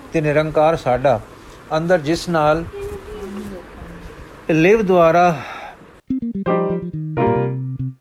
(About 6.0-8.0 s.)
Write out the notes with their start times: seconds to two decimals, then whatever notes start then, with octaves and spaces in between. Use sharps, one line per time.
6.10 C4
6.22 A#3
6.35 G3
6.46 F3 G3 D#4 G4 C5
6.70 F3
6.82 F3
6.93 D#3
7.17 C3 G3 A#3 F4 A#4
7.27 A#2
7.36 C3
7.79 C3